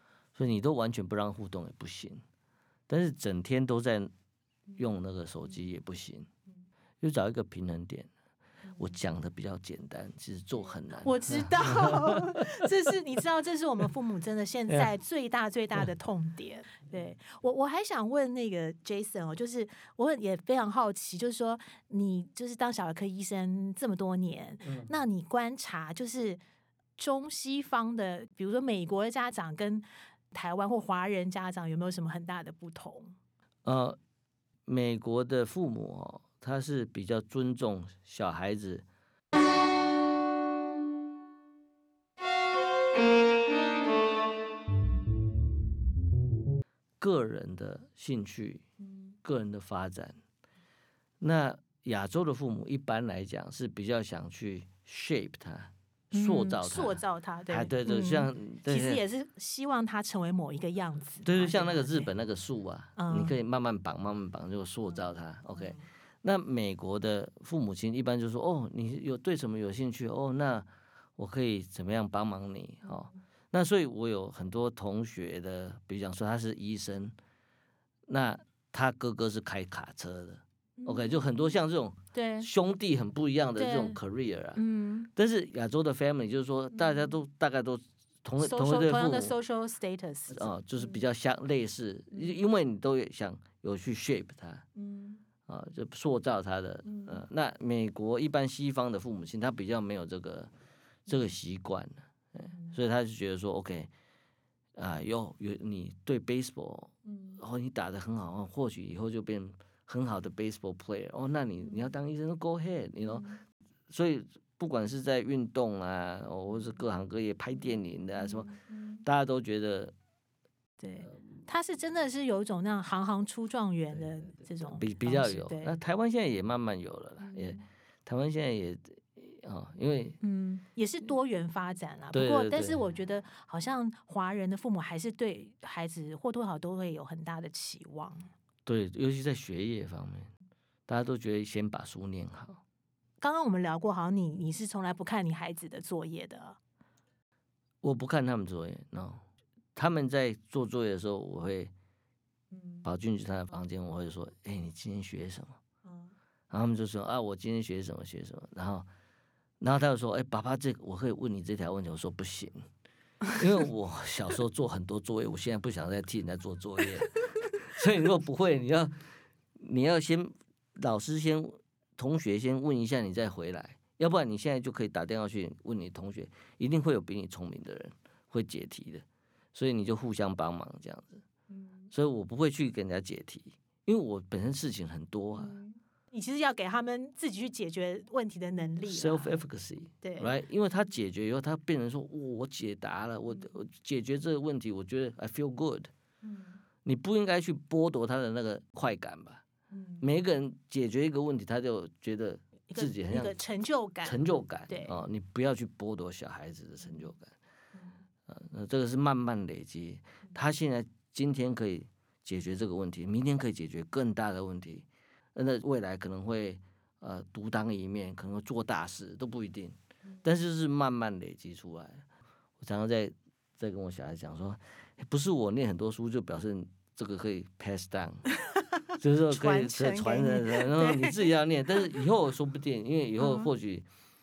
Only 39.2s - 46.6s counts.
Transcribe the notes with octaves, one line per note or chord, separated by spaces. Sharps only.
D4 F#4
F#4 F5
C5
A#3
D4 D#4
A3
G2
B1
A2
D2
D2
G#1
B1
F2
B2
A2
C#3